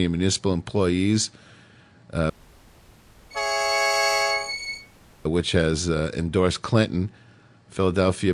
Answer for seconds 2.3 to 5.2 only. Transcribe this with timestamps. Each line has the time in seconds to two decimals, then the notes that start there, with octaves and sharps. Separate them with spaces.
3.36 G#4 C#5 E5 C#7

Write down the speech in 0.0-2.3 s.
and Municipal Employees, uh,